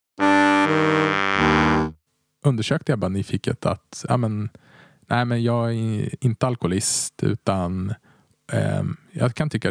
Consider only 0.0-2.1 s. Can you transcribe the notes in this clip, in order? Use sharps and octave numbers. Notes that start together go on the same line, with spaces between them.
G2 D4
D#3
D#2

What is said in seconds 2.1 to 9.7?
undersökte jag bara nyfiket att ja, men, nej, men jag är inte alkoholist utan jag kan tycka